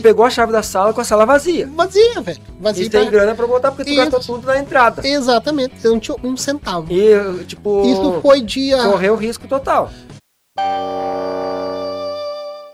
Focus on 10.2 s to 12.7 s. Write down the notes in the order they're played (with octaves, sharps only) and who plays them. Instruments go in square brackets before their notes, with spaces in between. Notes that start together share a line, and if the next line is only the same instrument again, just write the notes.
[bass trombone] F#2 [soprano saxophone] D5 [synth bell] G5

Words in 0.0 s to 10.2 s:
tu pegou a chave da sala com a sala vazia. Vazia, velho. Vazia. E tem pra- grana pra botar porque tu Isso. gastou tudo na entrada. Exatamente, eu não tinha um centavo. E, tipo, Isso foi dia correu risco total.